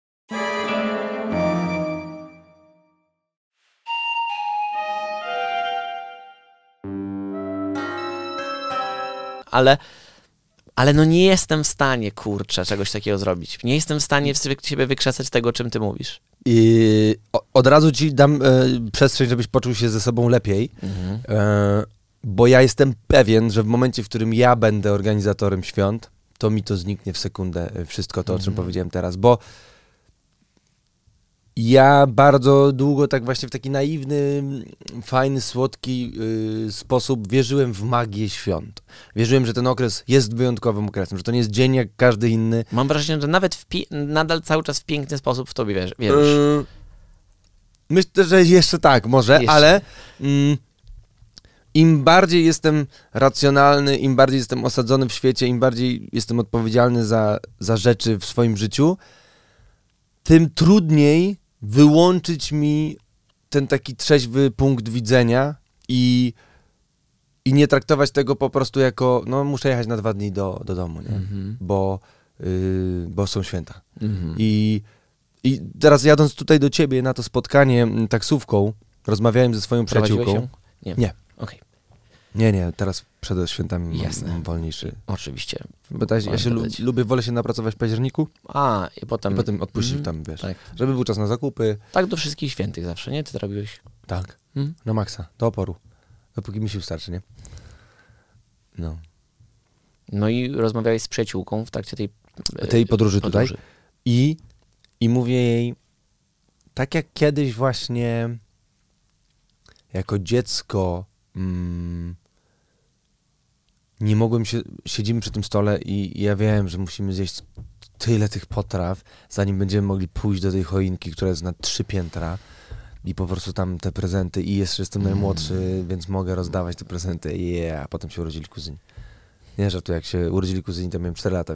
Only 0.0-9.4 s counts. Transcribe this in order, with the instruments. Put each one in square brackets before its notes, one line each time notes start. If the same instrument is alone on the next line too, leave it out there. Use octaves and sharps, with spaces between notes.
[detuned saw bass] A3 [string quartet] G#4 D5 B5
[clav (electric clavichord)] G#3 D5 E5 [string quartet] C4
[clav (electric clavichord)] F2 [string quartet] E3 D6 [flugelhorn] D#4
[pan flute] A#5
G#5
[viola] D#5
[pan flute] B4 [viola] F5 G5
[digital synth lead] G2
[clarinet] E5
[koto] C#4 D#4 [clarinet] F4
[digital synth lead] E6
[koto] C5 [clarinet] C#5
[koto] G3 C4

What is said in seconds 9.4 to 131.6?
ale ale no nie jestem w stanie, kurczę, czegoś takiego zrobić. Nie jestem w stanie w siebie wykrzesać tego, o czym ty mówisz. I od razu ci dam e, przestrzeń, żebyś poczuł się ze sobą lepiej, e, bo ja jestem pewien, że w momencie, w którym ja będę organizatorem świąt, to mi to zniknie w sekundę, e, wszystko to, o czym powiedziałem teraz, bo ja bardzo długo tak właśnie w taki naiwny, fajny, słodki y, sposób wierzyłem w magię świąt. Wierzyłem, że ten okres jest wyjątkowym okresem, że to nie jest dzień jak każdy inny, Mam wrażenie, że nawet nadal cały czas w piękny sposób w tobie wierz- wierzysz. Yy, Myślę, że jeszcze tak, może, Jeszcze. ale mm, im bardziej jestem racjonalny, im bardziej jestem osadzony w świecie, im bardziej jestem odpowiedzialny za, za rzeczy w swoim życiu, tym trudniej wyłączyć mi ten taki trzeźwy punkt widzenia i, i nie traktować tego po prostu jako, no muszę jechać na dwa dni do, do domu, nie? Mhm. Bo, y, bo są święta. Mhm. I, I teraz jadąc tutaj do ciebie na to spotkanie taksówką, rozmawiałem ze swoją Prowadziłeś przyjaciółką. Nie. Nie. Okej, Nie, nie, teraz przed świętami Jasne. wolniejszy. oczywiście. Bo ta, ja się lu- lubię, wolę się napracować w październiku A, i potem... i potem odpuścić Mhm. tam, wiesz. Tak. Żeby był czas na zakupy. tak do wszystkich świętych zawsze, nie? Ty to robiłeś. Tak. Mhm. Na maksa, do oporu. Dopóki mi się wystarczy, nie? No. No i rozmawiałeś z przyjaciółką w trakcie tej... e, Tej podróży tutaj. I, I mówię jej, tak jak kiedyś właśnie jako dziecko mm, nie mogłem się, siedzimy przy tym stole i, i ja wiem, że musimy zjeść tyle tych potraw, zanim będziemy mogli pójść do tej choinki, która jest na trzy piętra i po prostu tam te prezenty i jeszcze jestem najmłodszy, więc mogę rozdawać te prezenty i yeah, a potem się urodzili kuzyni. Nie, że to jak się urodzili kuzyni, to miałem 4 lata,